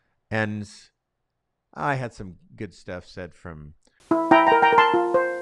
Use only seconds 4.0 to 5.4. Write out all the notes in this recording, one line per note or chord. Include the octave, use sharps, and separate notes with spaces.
E4
E4 G5 A#5
G5 A#5
A#4
G5 A#5
A#4
A5 C6
F4
C5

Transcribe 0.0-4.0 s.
And I had some good stuff said from